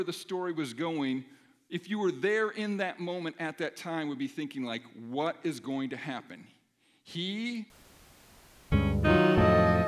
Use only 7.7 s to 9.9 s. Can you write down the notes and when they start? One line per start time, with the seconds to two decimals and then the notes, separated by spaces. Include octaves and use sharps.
8.72 D2 G2 G#3 C#4
9.05 D#3 F#3 D#4 F4
9.37 F2 A2 F3 A4 D#5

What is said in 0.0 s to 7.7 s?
the story was going, if you were there in that moment at that time, would be thinking, like, what is going to happen? He,